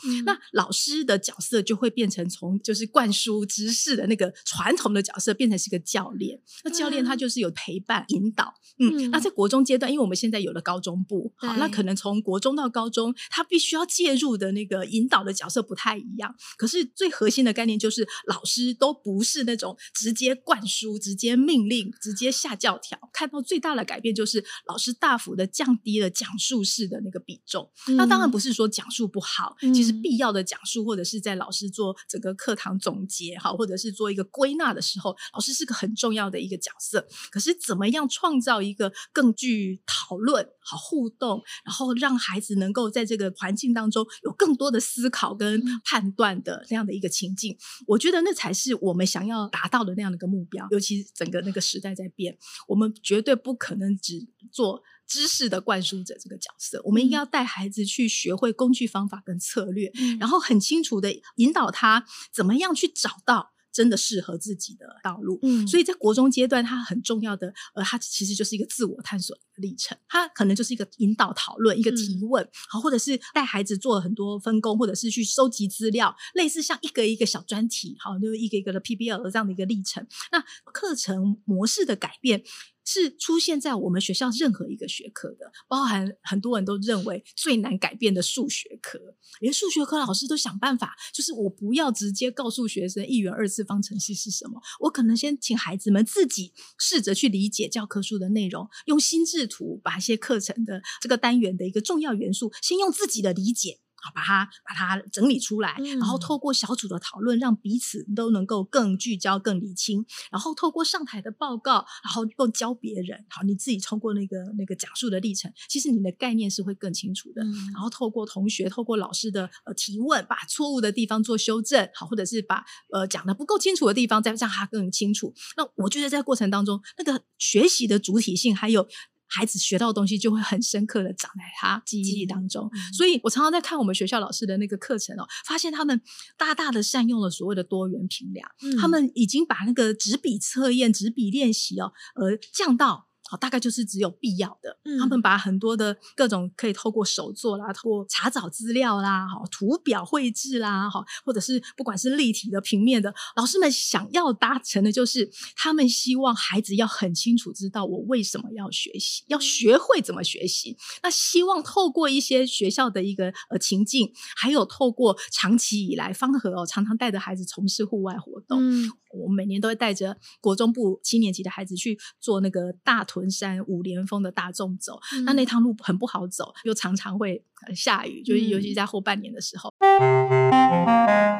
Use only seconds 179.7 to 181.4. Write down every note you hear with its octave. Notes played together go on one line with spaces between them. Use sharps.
G4
C3
C3
C4
F3
A#3
G#3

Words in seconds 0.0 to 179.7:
嗯、那老师的角色就会变成从就是灌输知识的那个传统的角色，变成是个教练。那教练他就是有陪伴、引导。嗯，嗯，那在国中阶段，因为我们现在有了高中部，好，那可能从国中到高中，他必须要介入的那个引导的角色不太一样。可是最核心的概念就是，老师都不是那种直接灌输、直接命令、直接下教条。看到最大的改变就是老师大幅的降低了讲述式的那个比重。嗯、那当然不是说讲述不好，嗯、其实必要的讲述或者是在老师做整个课堂总结哈，或者是做一个归纳的时候，老师是个很重要的一个角色。可是怎么样创造一个更具讨论、好互动，然后让孩子能够在这个环境当中有更多的思考跟判断的那样的一个情境，我觉得那才是我们想要达到的那样的一个目标。尤其整个那个时代在变，我们。绝对不可能只做知识的灌输者这个角色，我们应该要带孩子去学会工具、方法跟策略，嗯、然后很清楚的引导他怎么样去找到真的适合自己的道路。嗯，所以在国中阶段，它很重要的，呃，它其实就是一个自我探索的历程，它可能就是一个引导讨论、一个提问，好、嗯，或者是带孩子做了很多分工，或者是去收集资料，类似像一个一个小专题，好，就是一个一个的 PBL 这样的一个历程。那课程模式的改变。是出现在我们学校任何一个学科的，包含很多人都认为最难改变的数学科，连数学科老师都想办法，就是我不要直接告诉学生一元二次方程式是什么，我可能先请孩子们自己试着去理解教科书的内容，用心智图把一些课程的这个单元的一个重要元素，先用自己的理解。好，把它把它整理出来，然后透过小组的讨论，让彼此都能够更聚焦、更理清。然后透过上台的报告，然后更教别人。好，你自己通过那个那个讲述的历程，其实你的概念是会更清楚的。嗯、然后透过同学、透过老师的呃提问，把错误的地方做修正，好，或者是把呃讲的不够清楚的地方再让他更清楚。那我觉得在过程当中，那个学习的主体性还有。孩子学到的东西就会很深刻的长在他记忆当中，嗯、所以我常常在看我们学校老师的那个课程哦，发现他们大大的善用了所谓的多元评量，嗯、他们已经把那个纸笔测验、纸笔练习哦，呃，降到。好，大概就是只有必要的。嗯，他们把很多的各种可以透过手作啦，透过查找资料啦，好，图表绘制啦，好，或者是不管是立体的、平面的，老师们想要达成的就是，他们希望孩子要很清楚知道我为什么要学习，要学会怎么学习。那希望透过一些学校的一个呃情境，还有透过长期以来方和哦，常常带着孩子从事户外活动。嗯。我们每年都会带着国中部七年级的孩子去做那个大屯山五连峰的大众走，嗯、那那趟路很不好走，又常常会下雨，就是尤其在后半年的时候。